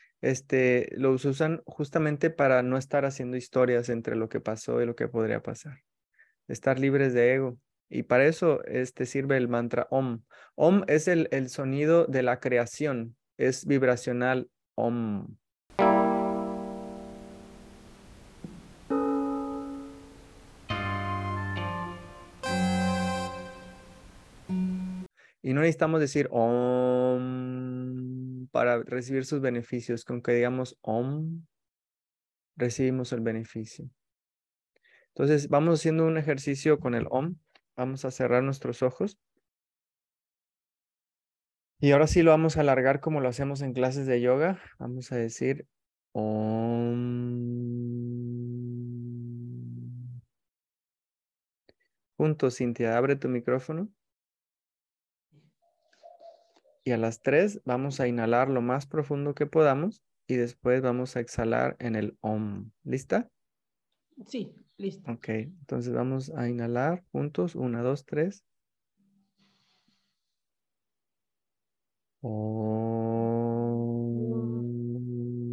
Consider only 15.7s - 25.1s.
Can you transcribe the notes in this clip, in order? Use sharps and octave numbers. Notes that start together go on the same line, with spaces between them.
G3 A#3 E4
C#4 A4 B4 D#6
G2 F4 D#5 C6
A5
F3 D5
F#2 F#3 C5 G5
F#3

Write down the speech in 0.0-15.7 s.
este, los usan justamente para no estar haciendo historias entre lo que pasó y lo que podría pasar, estar libres de ego. Y para eso este, sirve el mantra Om. Om es el, el sonido de la creación, es vibracional Om.